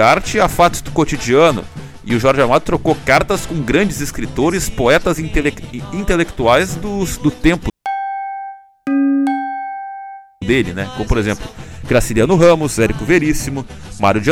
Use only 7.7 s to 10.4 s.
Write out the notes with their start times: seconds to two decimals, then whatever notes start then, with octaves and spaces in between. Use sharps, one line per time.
7.86 G5
8.87 C#4
9.27 G5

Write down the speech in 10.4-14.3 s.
dele, né? Como por exemplo, Graciliano Ramos, Érico Veríssimo, Mário de